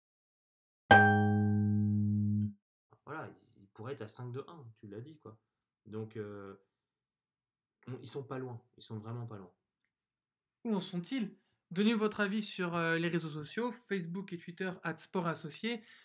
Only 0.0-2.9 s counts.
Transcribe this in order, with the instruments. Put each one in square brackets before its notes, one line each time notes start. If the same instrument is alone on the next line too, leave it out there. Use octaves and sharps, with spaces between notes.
[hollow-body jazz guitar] G#2 [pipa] G5